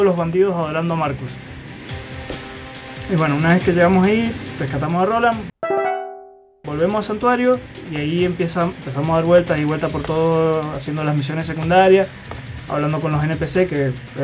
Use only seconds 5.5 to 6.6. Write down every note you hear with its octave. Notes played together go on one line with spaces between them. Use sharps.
E5
G4
E5
F#5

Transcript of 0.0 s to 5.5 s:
los bandidos adorando a Marcus. Y bueno, una vez que llegamos ahí, rescatamos a Roland,